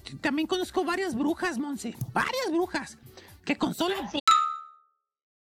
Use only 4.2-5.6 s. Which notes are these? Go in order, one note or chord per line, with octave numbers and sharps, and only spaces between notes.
D#6 E6